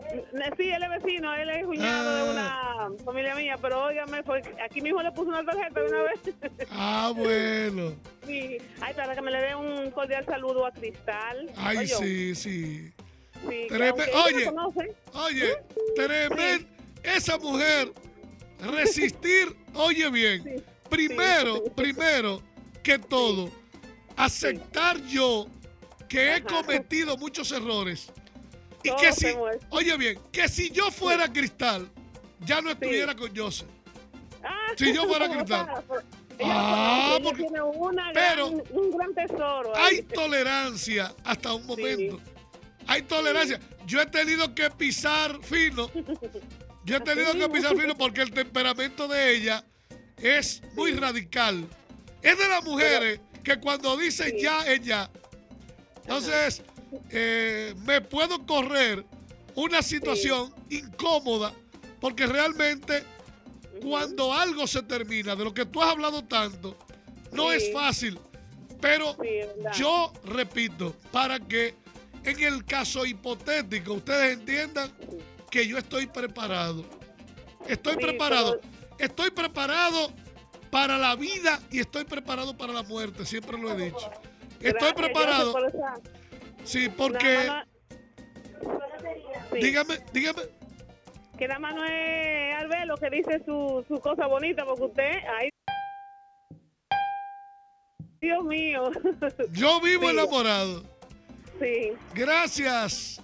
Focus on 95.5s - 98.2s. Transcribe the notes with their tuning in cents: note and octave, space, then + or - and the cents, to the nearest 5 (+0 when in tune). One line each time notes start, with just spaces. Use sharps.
G5 +25
G5 +30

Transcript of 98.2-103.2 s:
Dios mío. Yo vivo Sí. enamorado. sí, Gracias.